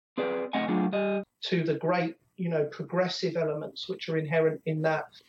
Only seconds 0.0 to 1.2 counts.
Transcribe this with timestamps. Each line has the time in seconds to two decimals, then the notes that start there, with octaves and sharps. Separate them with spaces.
0.18 C4 G#4 B4 D5
0.53 A3 C4 D#5 F#5 G#5
0.68 F#3 A3 D4 F4 G#4
0.93 G3 D#5